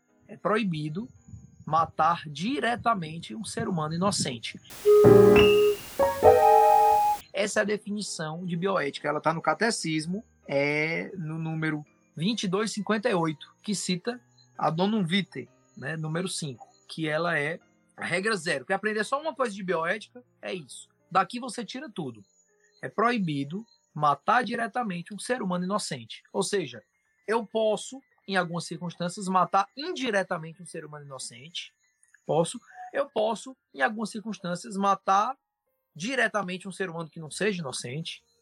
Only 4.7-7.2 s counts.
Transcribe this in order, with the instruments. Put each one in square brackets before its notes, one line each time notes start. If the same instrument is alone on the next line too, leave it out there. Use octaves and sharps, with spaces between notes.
[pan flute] G#4
[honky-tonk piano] A#1 G3
E7 F7
C#5 A#5
[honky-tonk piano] A4 D#5 G5 [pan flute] B4
[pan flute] G#5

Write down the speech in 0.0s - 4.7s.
É proibido matar diretamente um ser humano inocente.